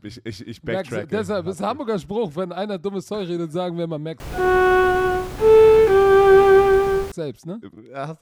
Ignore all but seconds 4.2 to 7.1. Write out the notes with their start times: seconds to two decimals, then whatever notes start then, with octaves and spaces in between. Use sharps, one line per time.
4.37 F#4
5.42 A4
5.93 G4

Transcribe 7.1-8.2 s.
selbst, ne? Ja, hast